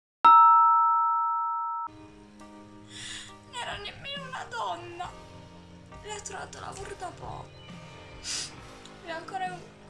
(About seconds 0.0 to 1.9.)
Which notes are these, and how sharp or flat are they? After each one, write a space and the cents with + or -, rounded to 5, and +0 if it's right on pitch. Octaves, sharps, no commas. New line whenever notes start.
A#5 +0 E6 +0